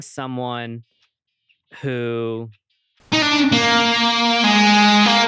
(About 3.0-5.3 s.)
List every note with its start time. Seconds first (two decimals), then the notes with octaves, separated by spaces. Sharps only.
3.12 D#4
3.22 D4
3.52 A#3
4.44 G#3
5.06 A#3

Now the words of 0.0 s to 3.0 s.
someone who